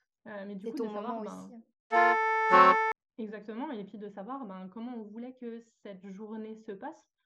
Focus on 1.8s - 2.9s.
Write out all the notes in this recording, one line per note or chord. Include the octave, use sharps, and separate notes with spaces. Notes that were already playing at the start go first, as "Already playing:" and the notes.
A#3 F4 A4
F#3 A3 C4 F#4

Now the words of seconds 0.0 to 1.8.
Euh, mais du coup, de savoir, ben, aussi.